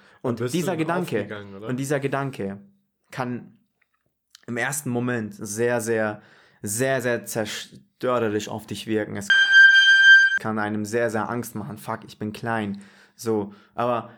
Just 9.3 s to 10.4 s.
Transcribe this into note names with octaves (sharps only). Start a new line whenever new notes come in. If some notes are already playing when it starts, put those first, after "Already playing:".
Already playing: G6
G6